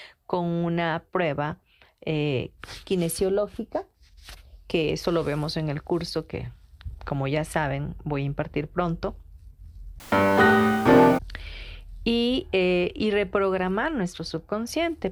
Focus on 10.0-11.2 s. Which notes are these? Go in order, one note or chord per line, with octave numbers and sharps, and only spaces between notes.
G2
A2 G4 D#6 F#6 A#6
C3 D#3 F3 D4